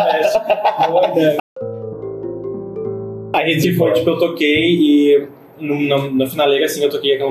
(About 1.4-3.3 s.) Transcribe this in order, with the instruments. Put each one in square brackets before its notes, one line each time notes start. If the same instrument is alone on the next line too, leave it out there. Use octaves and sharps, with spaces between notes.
[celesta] C5
[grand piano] A2 [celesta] A#4
[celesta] A4
[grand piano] A1
[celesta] G4
[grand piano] C4 [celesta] F4
[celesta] G4
[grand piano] G3
[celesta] A4
[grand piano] A2 [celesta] G4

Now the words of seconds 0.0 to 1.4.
Beth.